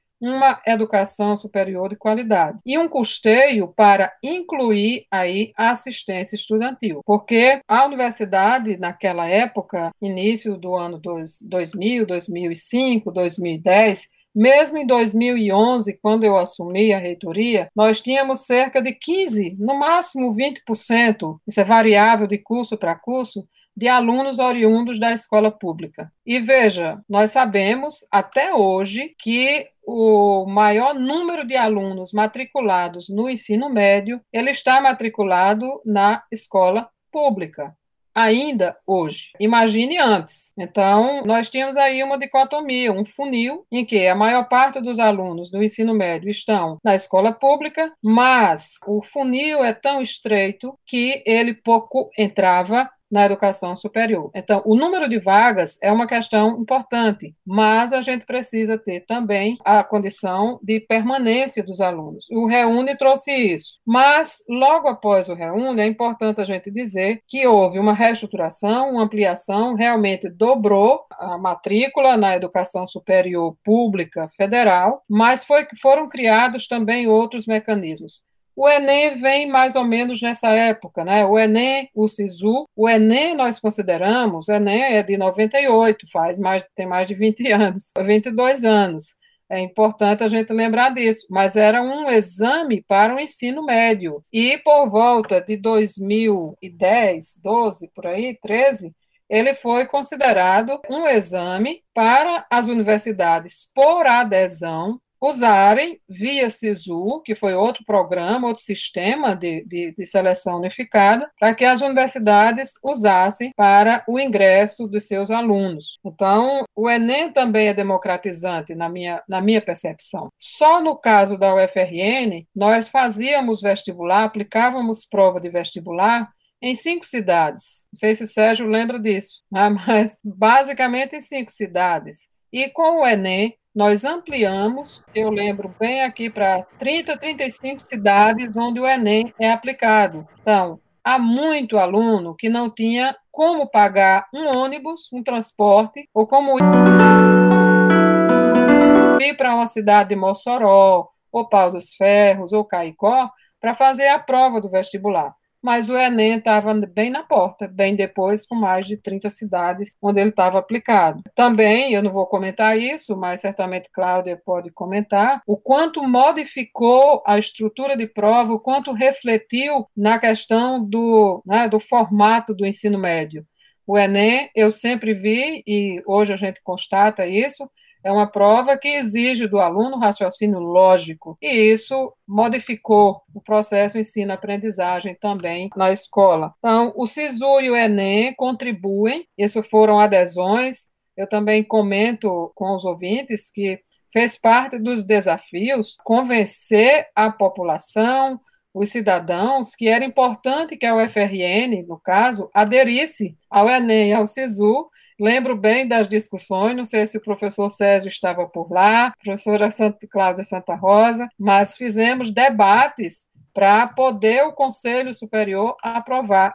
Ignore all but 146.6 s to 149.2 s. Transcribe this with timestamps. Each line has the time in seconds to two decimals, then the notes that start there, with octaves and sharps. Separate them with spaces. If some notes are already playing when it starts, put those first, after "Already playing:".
Already playing: F#3 D4
146.73 B3
146.86 F#4
146.99 A4
147.51 F#4
147.90 E4
148.29 B3
148.55 B3
148.68 D4
148.81 E4
148.95 F#4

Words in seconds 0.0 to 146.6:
uma educação superior de qualidade. E um custeio para incluir aí a assistência estudantil, porque a universidade naquela época, início do ano 2000, 2005, 2010, mesmo em 2011, quando eu assumi a reitoria, nós tínhamos cerca de 15, no máximo 20%, isso é variável de curso para curso, de alunos oriundos da escola pública. E veja, nós sabemos até hoje que o maior número de alunos matriculados no ensino médio, ele está matriculado na escola pública ainda hoje. Imagine antes. Então, nós tínhamos aí uma dicotomia, um funil, em que a maior parte dos alunos do ensino médio estão na escola pública, mas o funil é tão estreito que ele pouco entrava na educação superior. Então, o número de vagas é uma questão importante, mas a gente precisa ter também a condição de permanência dos alunos. O Reúne trouxe isso. Mas, logo após o Reúne, é importante a gente dizer que houve uma reestruturação, uma ampliação, realmente dobrou a matrícula na educação superior pública federal, mas foi, foram criados também outros mecanismos. O Enem vem mais ou menos nessa época, né? O Enem, o SISU, o Enem nós consideramos, o Enem é de 98, faz mais, tem mais de 20 anos, 22 anos. É importante a gente lembrar disso, mas era um exame para o ensino médio. E por volta de 2010, 12, por aí, 13, ele foi considerado um exame para as universidades por adesão usarem via SISU, que foi outro programa, outro sistema de, de, de, seleção unificada, para que as universidades usassem para o ingresso dos seus alunos. Então, o Enem também é democratizante, na minha, na minha percepção. Só no caso da UFRN, nós fazíamos vestibular, aplicávamos prova de vestibular em cinco cidades. Não sei se Sérgio lembra disso, né? mas basicamente em cinco cidades. E com o Enem, nós ampliamos, eu lembro bem aqui, para 30, 35 cidades onde o Enem é aplicado. Então, há muito aluno que não tinha como pagar um ônibus, um transporte, ou como